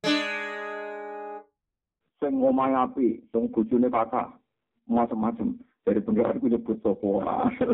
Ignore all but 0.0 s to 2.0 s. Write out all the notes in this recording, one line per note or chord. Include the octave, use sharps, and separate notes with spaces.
G#3 D4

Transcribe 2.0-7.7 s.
sing ngomahe api, sing bojone kata, macam-macam. Dari pengiran ku nyebut sopo.